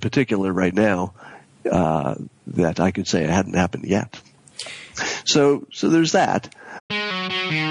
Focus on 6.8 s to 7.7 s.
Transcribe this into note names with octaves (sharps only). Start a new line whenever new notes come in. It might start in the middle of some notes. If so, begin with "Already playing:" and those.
G#3
F#3
F#3
D#3